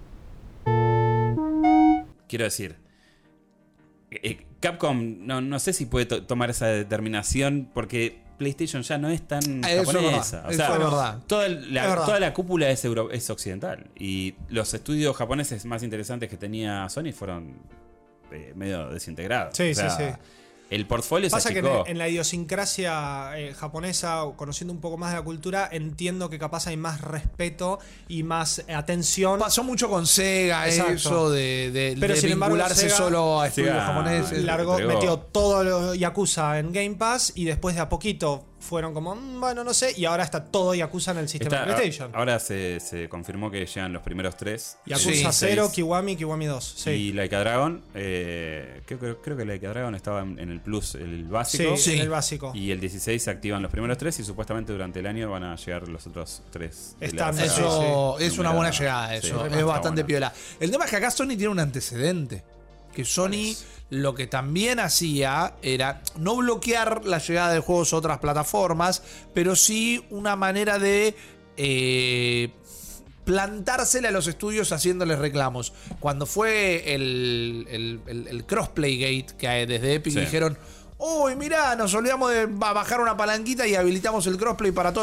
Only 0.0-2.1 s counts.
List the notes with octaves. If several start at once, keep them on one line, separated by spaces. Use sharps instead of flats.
A#2 A4
D#4
F#5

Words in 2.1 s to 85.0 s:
quiero decir, eh, eh, Capcom no, no sé si puede to- tomar esa determinación porque PlayStation ya no es tan Ah, Eso es japonesa. verdad, o eso sea, es verdad. Toda, la, Es verdad. toda la cúpula es, euro- es occidental y los estudios japoneses más interesantes que tenía Sony fueron eh, medio desintegrados. Sí, O sea, sí, sí. El portfolio se Pasa que en, achicó. en la idiosincrasia eh, japonesa, conociendo un poco más de la cultura, entiendo que capaz hay más respeto y más atención. Pasó mucho con Sega, Exacto. eso de, de, Pero de sin embargo, vincularse Sega- solo a estudios Sega japoneses. Entregó. metió todo lo Yakuza en Game Pass y después de a poquito fueron como, "Mm, bueno, no sé, y ahora está todo Yakuza en el sistema Está- de PlayStation. ahora se, se confirmó que llegan los primeros tres. Yakuza Sí, 0, seis. Kiwami, Kiwami 2. Sí. Y Laika Dragon, eh, creo, creo, creo que Laika Dragon estaba en, en el Plus, el básico. Sí, Sí. en el básico. Y el 16 se activan los primeros tres y supuestamente durante el año van a llegar los otros tres. de la Estándar, saga Eso Sí, es una buena llegada, Sí, eso. es bastante bueno. piola. El tema es que acá Sony tiene un antecedente. Que Sony lo que también hacía era no bloquear la llegada de juegos a otras plataformas, pero sí una manera de eh, plantársela a los estudios haciéndoles reclamos. Cuando fue el, el, el- el Crossplay Gate, que desde Epic Sí. dijeron. Uy, mirá, nos olvidamos de ba- bajar una palanquita y habilitamos el crossplay para todo